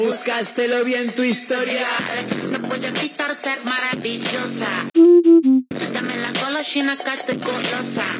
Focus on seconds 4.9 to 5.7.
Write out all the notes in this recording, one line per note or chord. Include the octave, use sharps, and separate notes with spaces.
E4
F4
E4
C4